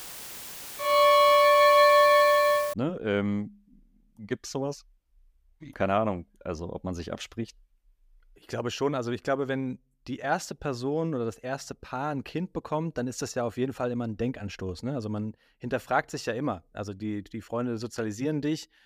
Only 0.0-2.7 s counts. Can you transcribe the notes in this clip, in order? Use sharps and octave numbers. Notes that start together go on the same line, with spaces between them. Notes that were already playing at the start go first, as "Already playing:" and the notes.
D5 C#6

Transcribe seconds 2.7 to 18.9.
Ne? Ähm, Gibt es sowas? Keine Ahnung, also ob man sich abspricht. Ich glaube schon. Also ich glaube, wenn die erste Person oder das erste Paar ein Kind bekommt, dann ist das ja auf jeden Fall immer ein Denkanstoß. Ne? Also man hinterfragt sich ja immer. Also die, die Freunde sozialisieren dich